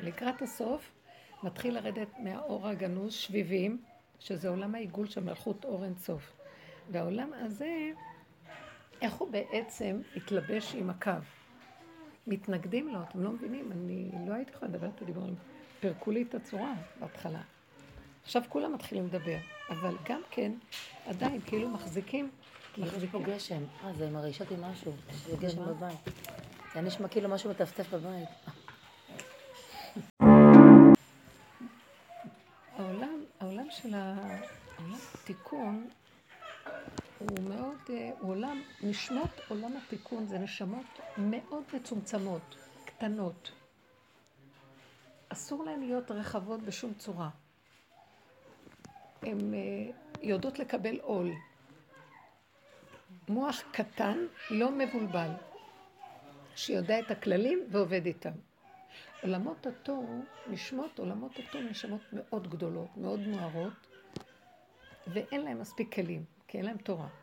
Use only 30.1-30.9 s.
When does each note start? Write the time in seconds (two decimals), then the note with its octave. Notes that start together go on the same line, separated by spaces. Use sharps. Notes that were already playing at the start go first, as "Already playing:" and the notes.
30.21 D2
30.54 C#4 D#4 E4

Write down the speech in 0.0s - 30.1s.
לקראת הסוף, מתחיל לרדת מהאור הגנוז שביבים, שזה עולם העיגול של מלכות אור אין סוף. והעולם הזה, איך הוא בעצם התלבש עם הקו? מתנגדים לו, אתם לא מבינים, אני לא הייתי יכולה לדבר את הדיבורים. פירקו לי את הצורה בהתחלה. עכשיו כולם מתחילים לדבר, אבל גם כן, עדיין כאילו מחזיקים. מחזיקים פה גשם. אה, זה מרעיש אותי משהו, זה גשם בבית. זה נשמע כאילו משהו מטפטף בבית.